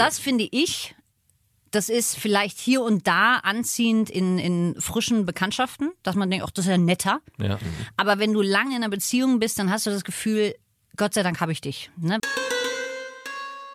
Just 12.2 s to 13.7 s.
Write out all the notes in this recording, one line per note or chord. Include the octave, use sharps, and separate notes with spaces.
C#5
C5
B4
C5
C#5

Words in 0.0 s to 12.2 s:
das finde ich, das ist vielleicht hier und da anziehend in, in frischen Bekanntschaften, dass man denkt, ach, das ist ja netter. Ja. Aber wenn du lange in einer Beziehung bist, dann hast du das Gefühl, Gott sei Dank habe ich dich, ne?